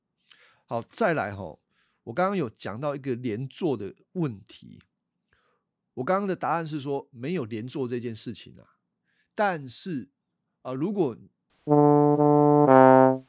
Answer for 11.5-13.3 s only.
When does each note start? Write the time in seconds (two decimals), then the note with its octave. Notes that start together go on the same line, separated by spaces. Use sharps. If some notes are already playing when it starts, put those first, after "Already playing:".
11.68 D3
12.17 D3
12.67 C3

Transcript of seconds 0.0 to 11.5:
好，再来哈，我刚刚有讲到一个连坐的问题。我刚刚的答案是说没有连坐这件事情啊，但是啊，如果